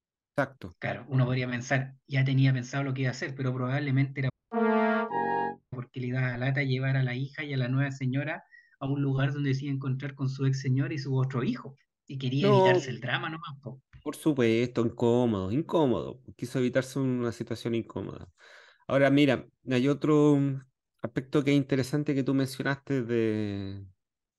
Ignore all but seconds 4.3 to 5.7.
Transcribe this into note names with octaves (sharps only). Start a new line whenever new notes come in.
A3 A#3
F#1 A#3 G4 G#5 A#5